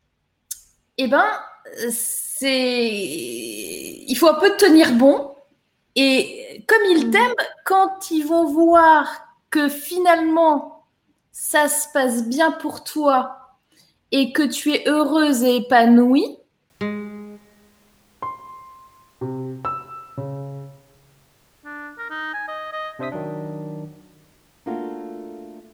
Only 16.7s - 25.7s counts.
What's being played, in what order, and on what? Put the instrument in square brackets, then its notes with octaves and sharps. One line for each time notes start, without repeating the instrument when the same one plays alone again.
[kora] G#3
[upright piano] C6
C3
E6
C#3
[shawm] D4
A#4
D#4
G#5
D#5
D#5
[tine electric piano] C3 D4 C5 E5 D#6 B6
D#3 F#3 D4
[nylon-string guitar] A3 A#3 D4 F4 F#4 A4